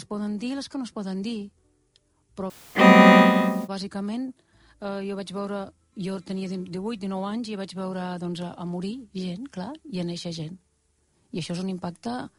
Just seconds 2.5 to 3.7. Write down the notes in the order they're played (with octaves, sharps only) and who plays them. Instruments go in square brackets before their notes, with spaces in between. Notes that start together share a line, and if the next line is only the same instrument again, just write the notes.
[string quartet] F#3 G3 A3 B3 C4 D#5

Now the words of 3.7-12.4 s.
bàsicament, eh, jo vaig veure jo tenia 18, 19 anys i vaig veure doncs, a, a morir gent, clar, i a néixer gent. I això és un impacte